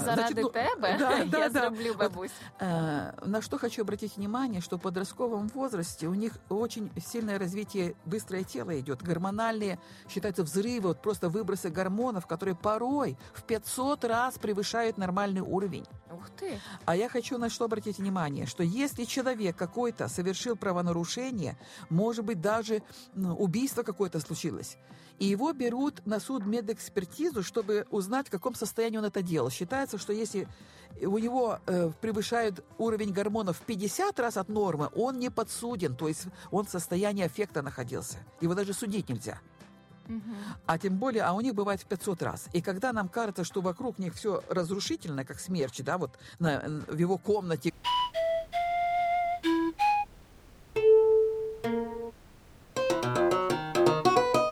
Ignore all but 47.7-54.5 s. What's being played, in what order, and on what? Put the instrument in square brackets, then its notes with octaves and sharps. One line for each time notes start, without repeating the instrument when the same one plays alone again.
[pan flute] B5
E5
F5
E4
G#5
[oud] A4
A#3
[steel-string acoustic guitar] C5
E3
B2
F2
F#3
D#3
F2
D#3
F#4
B4
D#5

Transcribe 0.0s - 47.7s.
заради Значит, ну, тебе да, да, я да. зроблю, Вот, бабусь. Э, На что хочу обратить внимание, что в подростковом возрасте у них очень сильное развитие, быстрое тело идет, гормональные, считаются взрывы, вот просто выбросы гормонов, которые порой в 500 раз превышают нормальный уровень. Ух ти. А я хочу на что обратить внимание, что если человек какой-то совершил правонарушение, может быть, даже ну, убийство какое-то случилось, и его берут на суд медэкспертизу, чтобы узнать, в каком состоянии он это делал. Считается, что если у него э, превышает уровень гормонов в 50 раз от нормы, он не подсуден, то есть он в состоянии аффекта находился. Его даже судить нельзя. А тем более, а у них бывает в 500 раз. И когда нам кажется, что вокруг них все разрушительно, как смерч, да, вот на- в его комнате